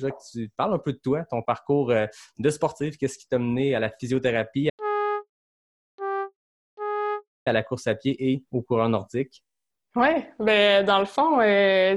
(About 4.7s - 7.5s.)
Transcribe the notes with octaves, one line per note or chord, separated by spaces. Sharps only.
G#4
G4
G#4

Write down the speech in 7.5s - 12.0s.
à la course à pied et au courant nordique. Ouais, ben dans le fond, euh,